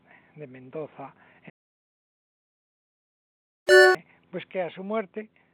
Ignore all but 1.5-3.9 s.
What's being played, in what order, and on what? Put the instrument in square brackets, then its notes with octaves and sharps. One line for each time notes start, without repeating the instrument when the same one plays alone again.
[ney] F#4 [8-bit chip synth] D5 F#6 A6